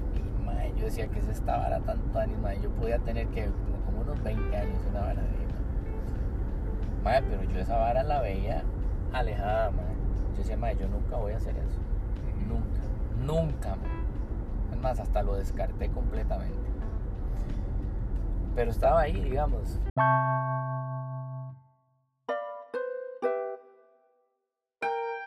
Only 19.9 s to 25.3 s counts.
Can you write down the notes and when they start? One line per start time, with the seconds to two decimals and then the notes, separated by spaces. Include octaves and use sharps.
19.97 C3 E5 A5 C#6 G6
22.29 D5 F5 B5
22.74 B4 C5
23.22 G4 B4 E5
24.82 A#4 G5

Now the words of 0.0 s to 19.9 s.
Yo decía que se estaba vara tanto ánimo, yo podía tener que como, unos 20 años una vara de mae, pero yo esa vara la veía alejada, madre. Yo decía, madre, yo nunca voy a hacer eso. Nunca, nunca, madre. Es más, hasta lo descarté completamente. Pero estaba ahí, digamos.